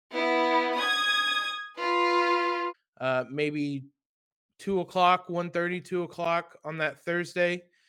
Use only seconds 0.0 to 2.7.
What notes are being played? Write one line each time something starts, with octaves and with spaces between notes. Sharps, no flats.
B3 E4
D#6 G#6
F4 B4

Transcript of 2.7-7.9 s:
uh, maybe two o'clock, 1.30, 2 o'clock on that Thursday.